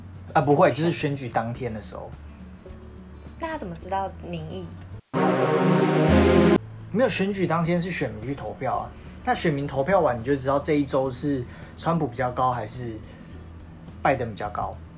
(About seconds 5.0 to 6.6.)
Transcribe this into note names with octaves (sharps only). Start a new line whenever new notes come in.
C3 D#3 F#3
E2 C3 F3 G#3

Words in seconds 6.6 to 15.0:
没有，选举当天是选民去投票啊。那选民投票完，你就知道这一周是川普比较高还是拜登比较高。